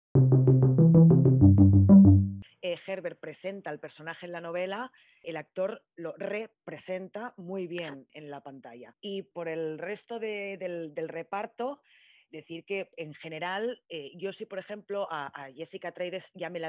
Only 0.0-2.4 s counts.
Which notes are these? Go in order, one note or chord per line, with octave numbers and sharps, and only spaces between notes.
C3
C3
C3
C3
E3
E3
C3
C3
G2
G2
G2
G3
G2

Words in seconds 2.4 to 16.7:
eh, Herbert presenta al personaje en la novela, el actor lo representa muy bien en la pantalla. Y por el resto del, reparto, decir que en general, eh, yo sí, por ejemplo, a, Jessica Trades ya me la